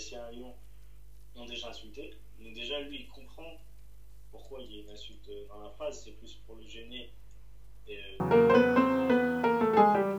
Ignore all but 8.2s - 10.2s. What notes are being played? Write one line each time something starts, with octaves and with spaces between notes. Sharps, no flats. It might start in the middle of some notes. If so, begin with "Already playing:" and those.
Already playing: E2 C#3 F#3
A#3 A#4
C5
B3 B4
C4 C5
B3 B4
A#3 A#4
A3 A4
A4
G#3 G#4
G3 G4